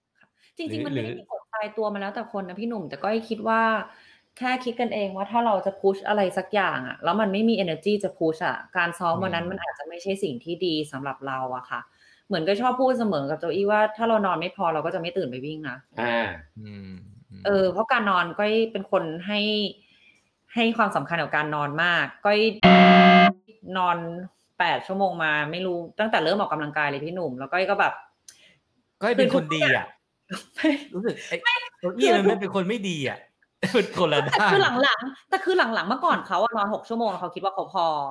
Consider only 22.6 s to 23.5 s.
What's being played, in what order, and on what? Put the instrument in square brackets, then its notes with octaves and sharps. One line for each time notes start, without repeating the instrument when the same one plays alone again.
[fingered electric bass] F#3 [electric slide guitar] G3 D#5 F5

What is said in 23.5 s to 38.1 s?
นอนแปดชั่วโมงมา ไม่รู้ตั้งแต่เริ่มออกกำลังกายเลยพี่หนุ่ม แล้วก็ก็แบบก็ให้เป็นคนดีอะรู้สึกไอ้ตัวอี้มันไม่เป็นคนไม่ดีอะเป็นคนละแต่ด้านคือหลังๆแต่คือหลังๆเมื่อก่อนเขาอะนอนหกชั่วโมงเขาคิดว่าเขาพอ